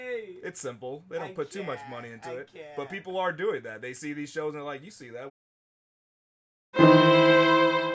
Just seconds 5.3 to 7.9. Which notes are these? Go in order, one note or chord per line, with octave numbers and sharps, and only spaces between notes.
D#3 E3 D#4 E4 C5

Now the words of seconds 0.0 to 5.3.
It's simple they don't I put too much money into I it can't. but people are doing that they see these shows and they're like you see that